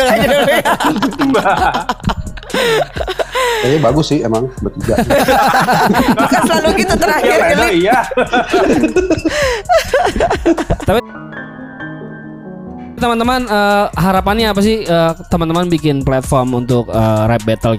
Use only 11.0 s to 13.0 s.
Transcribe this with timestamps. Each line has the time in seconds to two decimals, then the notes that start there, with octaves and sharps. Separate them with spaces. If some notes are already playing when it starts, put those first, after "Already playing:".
Already playing: A3 B5 C#6
11.09 F#6
11.15 D#3 D#6 F6
11.32 G#6
11.37 C4 G6 A6
11.58 C4
11.80 D#3 G6 A6
12.01 A3
12.23 D#3
12.45 F#3
12.66 E2